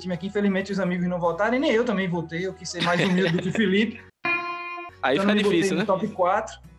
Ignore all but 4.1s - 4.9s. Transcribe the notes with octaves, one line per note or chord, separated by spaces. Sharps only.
F4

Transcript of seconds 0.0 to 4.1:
time aqui. Infelizmente, os amigos não votaram, nem eu também votei. Eu quis ser mais humilde do que o Felipe.